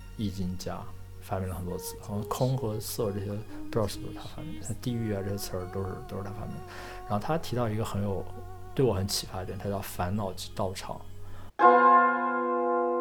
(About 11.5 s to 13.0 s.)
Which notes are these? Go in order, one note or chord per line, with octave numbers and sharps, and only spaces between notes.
B3 F4 C5 G#5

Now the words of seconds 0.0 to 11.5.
易经家，发明了很多词，好像空和色这些不知道是不是他发明的，像地狱啊这些词儿都是都是他发明的。然后他提到一个很有对我很启发的点，他叫烦恼即道场，